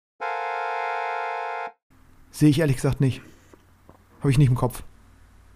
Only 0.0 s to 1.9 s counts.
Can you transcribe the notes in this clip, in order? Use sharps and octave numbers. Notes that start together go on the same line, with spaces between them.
A4 A#4 C5 F5 F#5 G#5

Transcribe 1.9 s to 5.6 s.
Sehe ich ehrlich gesagt nicht. Habe ich nicht im Kopf.